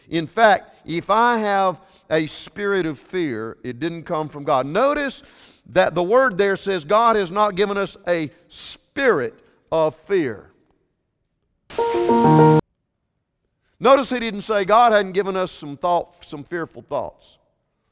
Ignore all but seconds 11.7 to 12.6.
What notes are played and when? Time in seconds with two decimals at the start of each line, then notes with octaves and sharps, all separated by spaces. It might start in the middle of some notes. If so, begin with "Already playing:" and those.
11.78 A#4
11.94 F4
12.09 A#3
12.24 D#3
12.39 A#4